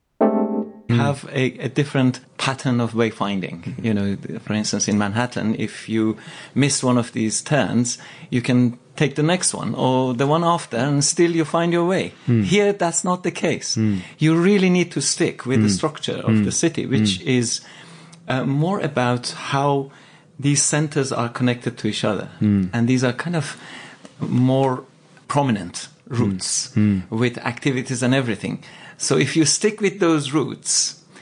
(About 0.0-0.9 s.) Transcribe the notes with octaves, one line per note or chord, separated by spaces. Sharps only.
G#3 A3 C4 D4 G4 A4